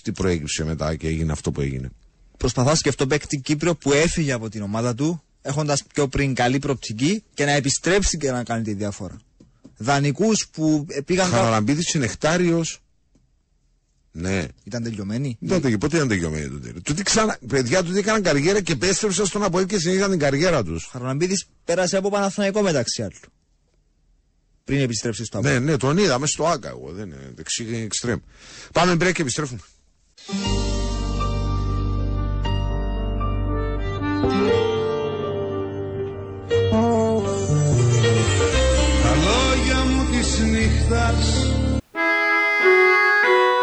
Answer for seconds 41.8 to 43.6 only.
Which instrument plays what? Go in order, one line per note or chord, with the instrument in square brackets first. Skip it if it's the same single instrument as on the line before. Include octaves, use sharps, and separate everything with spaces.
[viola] E4 [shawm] G#4
[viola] F#4
[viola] F#4 [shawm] B4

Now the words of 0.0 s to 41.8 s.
τι προέκυψε μετά και έγινε αυτό που έγινε. Προσπαθώ να σκεφτώ παίκτη Κύπριο που έφυγε από την ομάδα του, έχοντας πιο πριν καλή προοπτική και να επιστρέψει και να κάνει τη διαφορά. Δανεικού που πήγαν. κάπου- Χαραλαμπίδης είναι νεκτάριο. Ναι. Ήταν τελειωμένοι; Δεν τότε, πότε ήταν τελειωμένοι τότε. Τούτοι ξανά, παιδιά του έκαναν καριέρα και επέστρεψαν στον Αποέλ και συνέχισαν την καριέρα τους. Χαραλαμπίδης πέρασε από Παναθηναϊκό μεταξύ άλλων. Πριν επιστρέψει στο Ναι, Αποέλ. ναι, τον είδαμε στο Άκα εγώ. Δεν είναι δεξί εξτρέμ. Πάμε μπρέκ και επιστρέφουμε. Τα της νύχτας